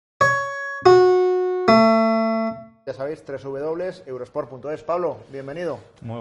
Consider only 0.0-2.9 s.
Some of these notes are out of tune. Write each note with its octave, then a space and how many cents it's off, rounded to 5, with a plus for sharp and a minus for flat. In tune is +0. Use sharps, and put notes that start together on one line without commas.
C#5 +10
F#4 -20
A3 +30